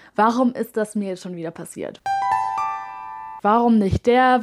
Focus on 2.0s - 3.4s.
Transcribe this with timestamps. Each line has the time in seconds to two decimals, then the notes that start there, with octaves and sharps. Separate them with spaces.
2.06 G5
2.22 B5
2.32 A5
2.58 D6